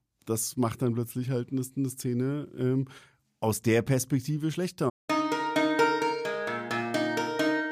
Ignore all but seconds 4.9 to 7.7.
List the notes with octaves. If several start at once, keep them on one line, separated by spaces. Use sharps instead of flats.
D#4
A#4
D#4
A#4
A#4
G#3
A#2
A#2
D#4
A#4
D#4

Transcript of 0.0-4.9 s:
das macht dann plötzlich halt eine, eine Szene ähm, aus der Perspektive schlechter.